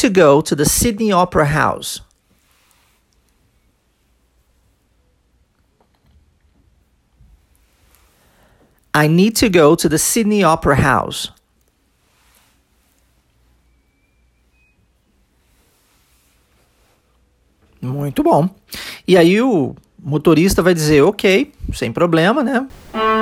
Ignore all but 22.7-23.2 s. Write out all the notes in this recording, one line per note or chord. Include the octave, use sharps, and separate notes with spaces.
A3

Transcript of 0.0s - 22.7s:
to go to the Sydney Opera House. I need to go to the Sydney Opera House. Muito bom. E aí o motorista vai dizer, ok, sem problema, né?